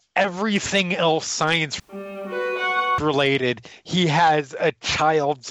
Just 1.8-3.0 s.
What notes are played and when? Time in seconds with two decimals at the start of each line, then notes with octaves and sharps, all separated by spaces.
1.91 G3
2.27 F#4 B4
2.59 F#5 C#6